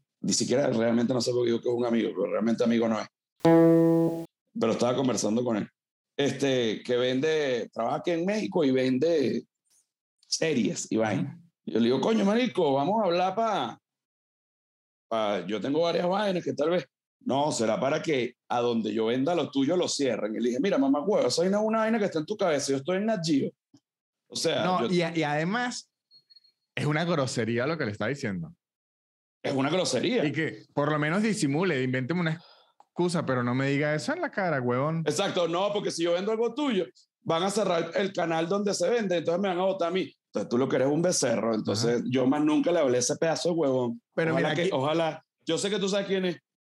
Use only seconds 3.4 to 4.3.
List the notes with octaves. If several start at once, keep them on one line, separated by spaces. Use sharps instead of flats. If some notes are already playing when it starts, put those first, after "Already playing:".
E3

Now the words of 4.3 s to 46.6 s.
pero estaba conversando con él, este, que vende, trabaja aquí en México y vende series y vainas. Yo le digo, coño, marico, vamos a hablar para... Pa, yo tengo varias vainas que tal vez... No, será para que a donde yo venda lo tuyo lo cierren. Y le dije, mira, mamá, huevo, esa vaina es una vaina que está en tu cabeza. Yo estoy en Nat O sea... No, y, y además es una grosería lo que le está diciendo. Es una grosería. Y que por lo menos disimule, invénteme una excusa, pero no me diga eso en la cara, huevón. Exacto, no, porque si yo vendo algo tuyo, van a cerrar el canal donde se vende, entonces me van a votar a mí. Entonces tú lo que eres un becerro, entonces yo más nunca le hablé ese pedazo de huevón. Pero ojalá mira, que, ojalá, yo sé que tú sabes quién es.